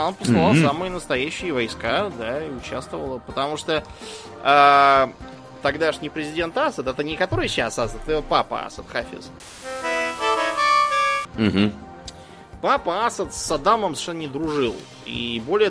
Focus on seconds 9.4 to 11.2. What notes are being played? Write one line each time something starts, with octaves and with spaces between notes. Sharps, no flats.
C4
B3 E4 E5
E4 A4 D5
D#4 E4 C#5
D5 C#6
C#5 D6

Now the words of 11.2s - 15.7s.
Угу. Папа Асад с Саддамом совершенно не дружил. И более